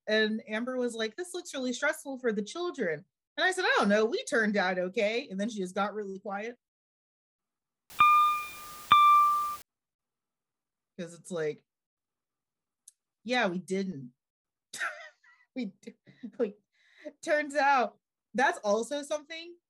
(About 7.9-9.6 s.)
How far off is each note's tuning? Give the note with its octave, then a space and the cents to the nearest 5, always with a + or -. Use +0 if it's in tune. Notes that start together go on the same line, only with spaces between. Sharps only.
D6 +45
D6 +10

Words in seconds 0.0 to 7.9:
And Amber was like, This looks really stressful for the children. And I said, I don't know, we turned out okay. And then she just got really quiet.